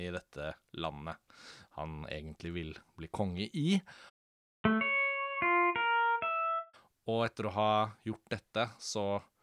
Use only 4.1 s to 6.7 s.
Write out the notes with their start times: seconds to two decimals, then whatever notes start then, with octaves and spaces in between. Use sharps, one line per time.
4.65 A3
4.81 C#5
5.42 F4
5.76 A#4
6.22 E5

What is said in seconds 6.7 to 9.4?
Og etter å ha gjort dette, så